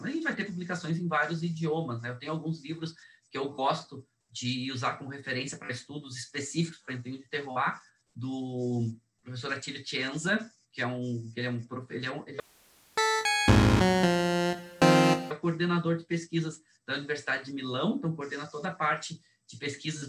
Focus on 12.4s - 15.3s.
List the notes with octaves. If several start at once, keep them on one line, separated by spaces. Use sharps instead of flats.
A4 B6
G#5 C#7
A#1 F2 G#2
F#3
F3
D#3 F3 C4